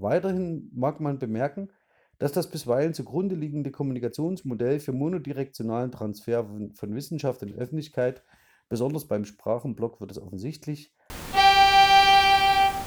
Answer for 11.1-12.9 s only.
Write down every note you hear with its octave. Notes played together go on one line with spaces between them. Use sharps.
G4 G5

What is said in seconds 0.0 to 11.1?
Weiterhin mag man bemerken, dass das bisweilen zugrunde liegende Kommunikationsmodell für monodirektionalen Transfer von, Wissenschaft in Öffentlichkeit, besonders beim Sprachenblock wird es offensichtlich,